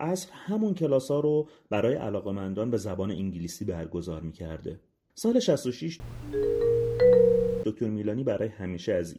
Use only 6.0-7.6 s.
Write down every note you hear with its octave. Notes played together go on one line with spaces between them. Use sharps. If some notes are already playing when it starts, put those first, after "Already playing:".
Already playing: A#2
D4
G#4
A#4
A#2 A#4
F#3 B4
A#4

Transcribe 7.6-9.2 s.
دکتر میلانی برای همیشه از